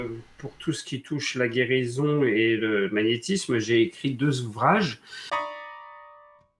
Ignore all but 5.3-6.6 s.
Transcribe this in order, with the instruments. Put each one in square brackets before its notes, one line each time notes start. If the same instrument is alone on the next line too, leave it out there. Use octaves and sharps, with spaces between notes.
[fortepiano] D5 A#5 B5 C#6 D#6